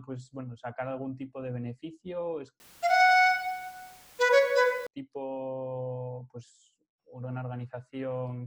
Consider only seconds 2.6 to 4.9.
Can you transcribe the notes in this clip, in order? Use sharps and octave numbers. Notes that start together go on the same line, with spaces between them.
F5
F#5
B4
C#5
B4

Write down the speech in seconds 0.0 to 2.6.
pues bueno, sacar algún tipo de beneficio, es